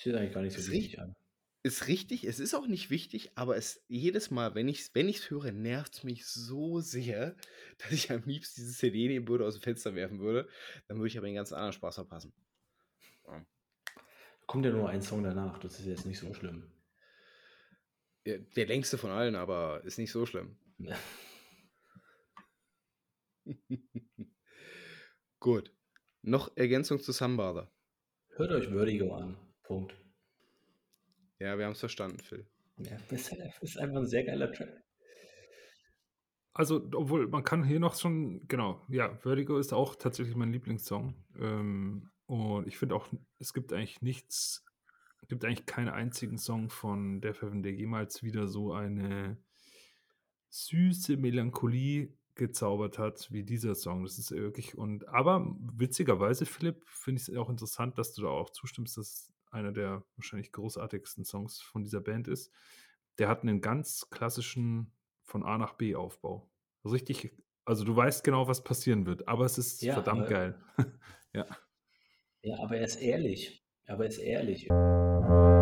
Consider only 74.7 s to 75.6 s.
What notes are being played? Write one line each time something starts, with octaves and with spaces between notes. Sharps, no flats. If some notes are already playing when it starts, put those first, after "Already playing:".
Already playing: F2
F2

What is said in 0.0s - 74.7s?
sehe es eigentlich gar nicht so Ist wichtig rich an. ist richtig, es ist auch nicht wichtig, aber es jedes Mal, wenn ich's wenn ich's höre, nervt's mich so sehr, dass ich am liebsten diese CD nehmen würde, aus'm Fenster werfen würde. Dann würde ich aber den ganz anderen Spaß verpassen. Ja. Kommt ja nur ein Song danach, das ist jetzt nicht so schlimm. Der längste von allen, aber ist nicht so schlimm. Gut. Noch Ergänzung zu Sunbather? Hört euch Vertigo an. Punkt. Ja, wir haben's verstanden, Phil. Ja, ist ist einfach 'n sehr geiler Track. Also, obwohl man kann hier noch schon genau, ja, Vertigo ist auch tatsächlich mein Lieblingssong. Ähm, und ich finde auch, es gibt eigentlich nichts gibt eigentlich keinen einzigen Song von Death Heaven, der jemals wieder so eine süße Melancholie gezaubert hat wie dieser Song. Das ist wirklich und aber witzigerweise, Philipp, finde ich's auch interessant, dass du da auch zustimmst, dass es einer der wahrscheinlich großartigsten Songs von dieser Band ist. Der hat 'nen ganz klassischen von A nach B Aufbau. Richtig also, du weißt genau, was passieren wird, aber es ist Ja, verdammt aber geil. Ja. Ja, aber er ist ehrlich. Aber er ist ehrlich.